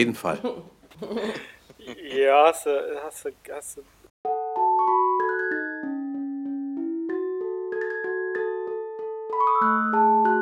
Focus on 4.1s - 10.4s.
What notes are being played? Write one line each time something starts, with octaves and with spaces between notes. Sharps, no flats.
A4 F#5
F#4 A5
C#6
F#4 B5
A4 G#6
F#6
G#6
D#4 A6
C#4
C#4
C#4
E4
F#4 A6
A4
A4 G#6
A6
G#6
F#4 G#6
A4 A6
A4
A4
A4 B5
C#6
D#6
E6
A3 F#6
G#4 A5
F#4 F#6